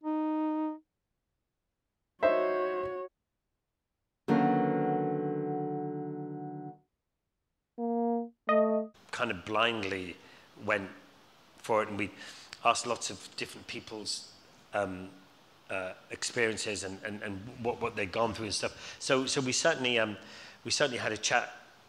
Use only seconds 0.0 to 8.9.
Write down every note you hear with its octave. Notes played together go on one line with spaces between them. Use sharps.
D#4
D#4 F#4 C5 C#5 E5
D3 D#3 F#3 A#3 B3 C#4
A#3
A3 D#5